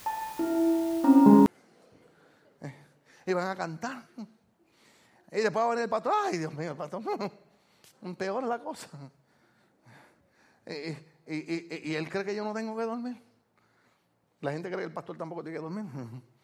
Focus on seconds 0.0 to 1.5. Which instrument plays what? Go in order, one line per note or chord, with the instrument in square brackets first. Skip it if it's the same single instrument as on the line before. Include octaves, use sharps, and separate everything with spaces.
[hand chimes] A5
E4
C4 C#4 A#5
[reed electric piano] G#3